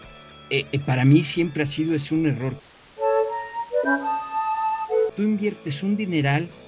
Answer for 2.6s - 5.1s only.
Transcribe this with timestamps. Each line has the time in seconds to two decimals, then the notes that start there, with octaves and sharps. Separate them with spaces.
2.98 A4 C#5 A5
3.29 A#5
3.71 B4 D5
3.85 C#4 E5 B5 G6
4.01 A5 D#6
4.90 A4 B4 F#5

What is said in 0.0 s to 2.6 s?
eh, eh, para mí siempre ha sido es un error.